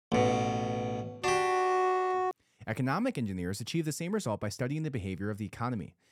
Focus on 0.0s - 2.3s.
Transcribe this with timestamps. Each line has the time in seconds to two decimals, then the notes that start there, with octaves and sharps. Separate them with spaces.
0.12 A1 B2
1.24 D4 F#4 G4